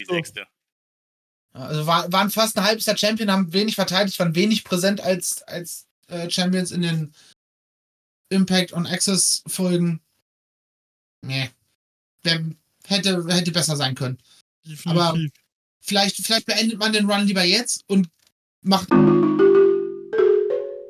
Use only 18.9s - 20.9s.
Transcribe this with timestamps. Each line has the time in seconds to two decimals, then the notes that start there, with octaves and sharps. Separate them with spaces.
18.91 D#3 G#3 C4 D#4 F4
19.07 D#4 F4
19.23 D#4
19.39 F4 G4
19.55 F4 G4
20.13 A4
20.18 F#4 G#4
20.50 B4 C#5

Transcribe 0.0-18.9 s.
sechste. Also war, waren fast ein halbes Jahr Champion, haben wenig verteidigt, waren wenig präsent als, als äh, Champions in den Impact on Access Folgen. Nee. Wer hätte, hätte besser sein können. Definitiv. Vielleicht, vielleicht beendet man den Run lieber jetzt und macht